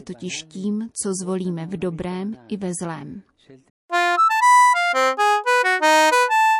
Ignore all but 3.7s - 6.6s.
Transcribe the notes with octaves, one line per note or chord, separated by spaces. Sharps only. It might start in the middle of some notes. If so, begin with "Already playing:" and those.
F4
E6
A5
B5
F5
C4
G#4
B4
F#4
D#4
B4
A5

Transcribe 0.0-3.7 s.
totiž tím, co zvolíme v dobrém i ve zlém.